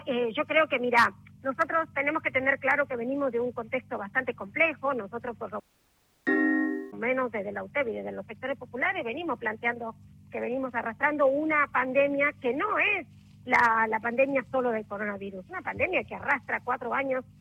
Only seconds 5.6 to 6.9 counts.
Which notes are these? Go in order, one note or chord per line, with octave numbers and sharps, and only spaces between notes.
C4 D#4 G4 A#6